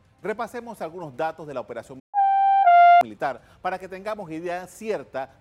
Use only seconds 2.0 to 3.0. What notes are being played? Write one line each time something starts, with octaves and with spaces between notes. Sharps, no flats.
G5
F5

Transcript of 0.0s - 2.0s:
Repasemos algunos datos de la operación